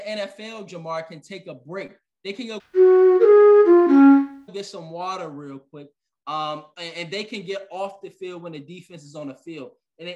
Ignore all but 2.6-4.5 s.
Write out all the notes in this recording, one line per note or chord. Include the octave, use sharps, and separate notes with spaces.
F#4
A#4
G#4
F4
C#4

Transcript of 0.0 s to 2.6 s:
NFL, Jamar, can take a break. They can go